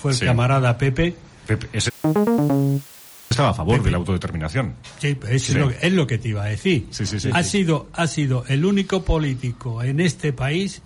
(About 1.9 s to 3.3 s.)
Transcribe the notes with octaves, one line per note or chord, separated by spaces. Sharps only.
D#3
G#3
A#3
D3
C#3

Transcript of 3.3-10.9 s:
estaba a favor de la autodeterminación. Sí, es, Lo, que te iba a decir. ha, Sido, ha sido el único político en este país